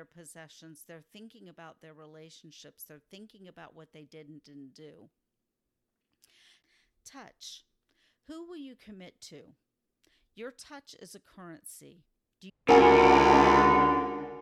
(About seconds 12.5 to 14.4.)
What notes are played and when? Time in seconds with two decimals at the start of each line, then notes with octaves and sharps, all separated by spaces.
12.69 C#2 D3 C#4 F#4 A#4 F#5 G#5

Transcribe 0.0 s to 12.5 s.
possessions. They're thinking about their relationships. They're thinking about what they did and didn't do. Touch. Who will you commit to? Your touch is a currency. Do